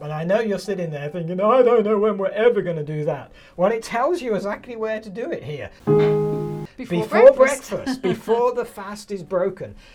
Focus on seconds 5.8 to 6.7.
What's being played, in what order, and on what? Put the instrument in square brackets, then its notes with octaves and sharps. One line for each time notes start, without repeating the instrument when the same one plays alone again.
[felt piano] D#3 [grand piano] G#3 G#4
[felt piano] F4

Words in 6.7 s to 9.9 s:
Before breakfast, breakfast. before the fast is broken.